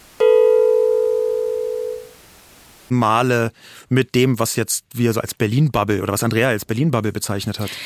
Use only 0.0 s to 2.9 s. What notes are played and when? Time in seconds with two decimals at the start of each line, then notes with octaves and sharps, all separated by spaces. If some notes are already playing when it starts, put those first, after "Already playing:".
0.20 A4 B4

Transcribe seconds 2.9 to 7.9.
Male mit dem, was jetzt wir so als Berlin-Bubble oder was Andrea als Berlin-Bubble bezeichnet hat?